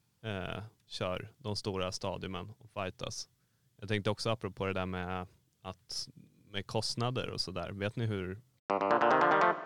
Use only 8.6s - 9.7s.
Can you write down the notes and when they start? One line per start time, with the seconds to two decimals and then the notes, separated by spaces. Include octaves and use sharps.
8.70 G2
8.81 G2
8.91 A#2 D3
9.01 A#2 D3
9.11 C3 D#3
9.21 D3 F3
9.31 D#3 G3
9.41 F3 A3